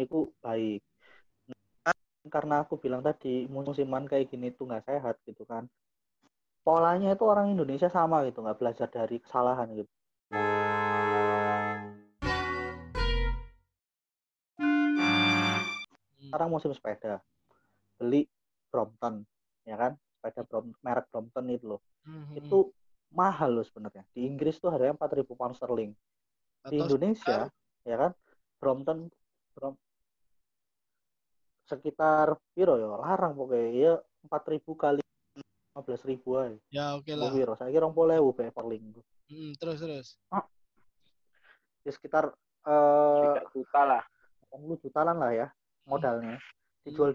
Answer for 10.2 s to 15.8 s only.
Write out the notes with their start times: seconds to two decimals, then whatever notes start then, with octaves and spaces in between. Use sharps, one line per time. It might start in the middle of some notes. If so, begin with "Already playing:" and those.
10.32 G#2 G#4 A4
12.22 E2 B2 C#4 F#4 B4
12.95 F1 B3 A#4 B4
14.59 D4 F4 F#6
14.96 G#2 F3 F#3 D6